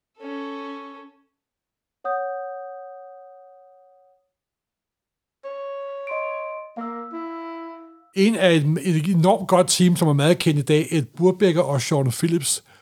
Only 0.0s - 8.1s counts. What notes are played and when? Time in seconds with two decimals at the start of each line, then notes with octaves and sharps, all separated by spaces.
0.18 C#4 A4
2.04 C#5 F#5 D#6 G6
5.44 C#5
6.07 D#5 C6 D7
6.77 A#3 F5 E6
7.13 E4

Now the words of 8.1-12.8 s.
En af et, et enormt godt team, som er meget kendt i dag, Ed Burbecker og Sean Phillips.